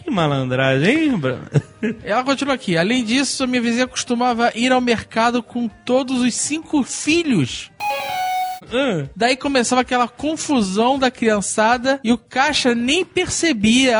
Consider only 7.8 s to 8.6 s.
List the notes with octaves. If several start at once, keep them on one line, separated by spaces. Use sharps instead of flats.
G#5
C#5
G5
F#5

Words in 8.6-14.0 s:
Hum. Daí começava aquela confusão da criançada e o caixa nem percebia.